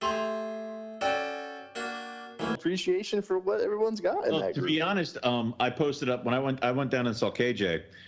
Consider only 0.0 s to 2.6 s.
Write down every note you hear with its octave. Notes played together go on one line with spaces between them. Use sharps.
A3 G4 G#4 C6 F7
C#4 F#4 A4 D5 G5
A#3 D4 F#4
E3 F#3 A3 A#3